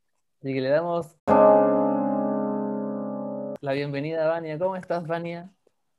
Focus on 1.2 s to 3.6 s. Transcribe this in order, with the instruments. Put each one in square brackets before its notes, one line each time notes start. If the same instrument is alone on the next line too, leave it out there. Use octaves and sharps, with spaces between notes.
[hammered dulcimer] C#3 G#3 C4 D4